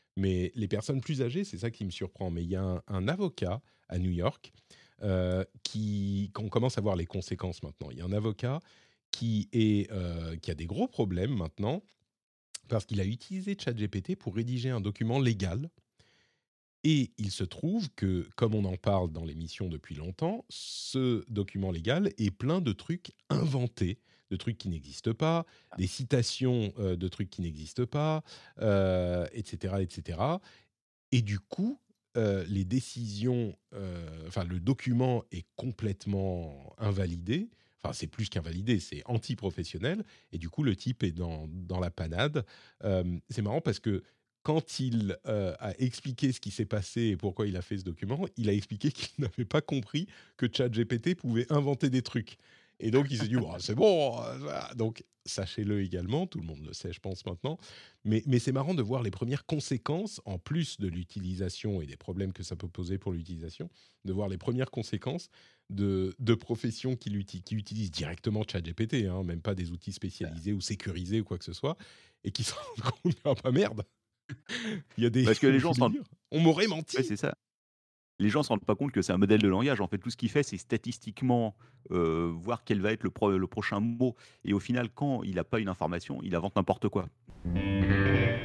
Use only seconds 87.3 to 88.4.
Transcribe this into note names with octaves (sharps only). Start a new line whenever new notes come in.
F2
G2
F2
G2
C3
A#2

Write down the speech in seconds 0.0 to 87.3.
Mais les personnes plus âgées, c'est ça qui me surprend. Mais il y a un, un avocat à New York euh, qui, qu'on commence à voir les conséquences maintenant. Il y a un avocat euh, qui a des gros problèmes maintenant parce qu'il a utilisé ChatGPT pour rédiger un document légal. Et il se trouve que, comme on en parle dans l'émission depuis longtemps, ce document légal est plein de trucs inventés, de trucs qui n'existent pas, des citations euh, de trucs qui n'existent pas, euh, etc., etc. Et du coup, les décisions, enfin le document est complètement invalidé. Enfin, c'est plus qu'invalidé, c'est anti-professionnel. Et du coup, le type est dans, dans la panade. Euh, c'est marrant parce que quand il euh, a expliqué ce qui s'est passé et pourquoi il a fait ce document, il a expliqué qu'il n'avait pas compris que ChatGPT pouvait inventer des trucs. Et donc, il s'est dit, Bon, c'est bon. Donc, sachez-le également, tout le monde le sait, je pense, maintenant. Mais, mais c'est marrant de voir les premières conséquences, en plus de l'utilisation et des problèmes que ça peut poser pour l'utilisation, de voir les premières conséquences de, de professions qui, utilisent directement ChatGPT, hein, même pas des outils spécialisés ou sécurisés ou quoi que ce soit, et qui se rendent compte, ah bah merde, il y a des... Parce que les gens. On m'aurait menti. Ouais, c'est ça. Les gens se rendent pas compte que c'est un modèle de langage. En fait, tout ce qu'il fait, c'est statistiquement euh, voir quel va être le, pro- le prochain mot. Et au final, quand il n'a pas une information, il invente n'importe quoi.